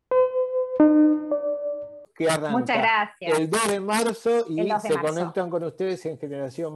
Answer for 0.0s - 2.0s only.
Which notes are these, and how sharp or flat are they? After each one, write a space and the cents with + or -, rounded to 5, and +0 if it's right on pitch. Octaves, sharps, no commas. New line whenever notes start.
C5 -45
D#4 -40
D5 -15